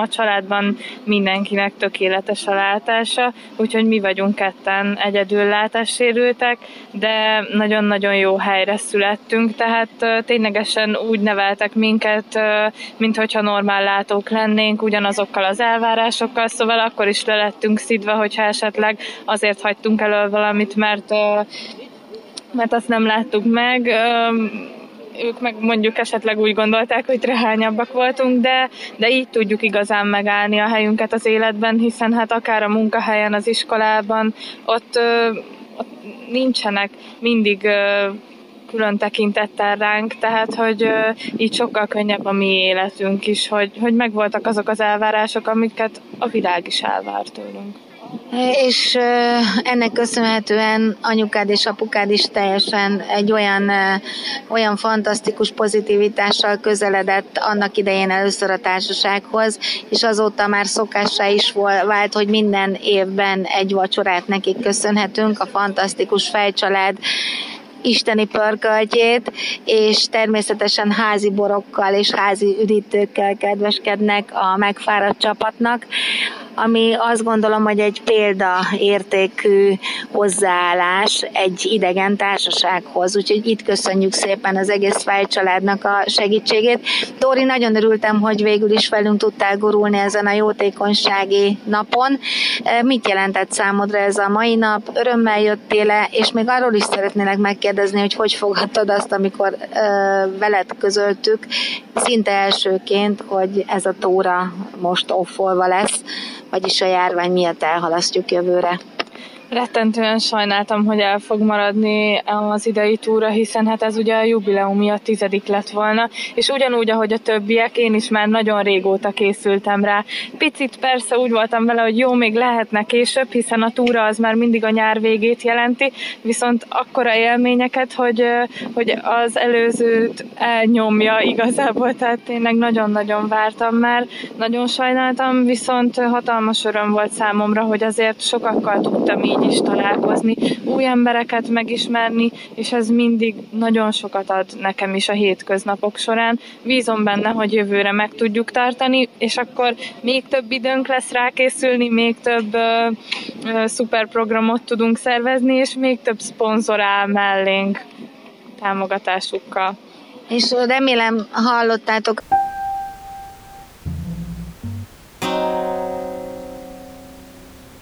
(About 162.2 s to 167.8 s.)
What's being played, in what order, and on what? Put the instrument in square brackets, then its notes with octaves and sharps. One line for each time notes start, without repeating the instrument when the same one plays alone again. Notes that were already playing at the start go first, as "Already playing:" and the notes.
[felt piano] G5
[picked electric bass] E2 C#3 E3 F3
B1 E3 F3
G2 A#3
[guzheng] F#3 C4 D#4 F#4